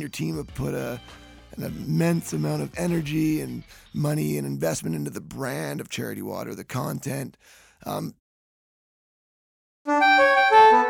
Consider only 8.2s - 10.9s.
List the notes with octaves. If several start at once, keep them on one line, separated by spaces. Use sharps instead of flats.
D4
G5
C#5
G5
A4
B3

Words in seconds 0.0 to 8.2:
your team have put a, an immense amount of energy and money and investment into the brand of Charity Water, the content. Um,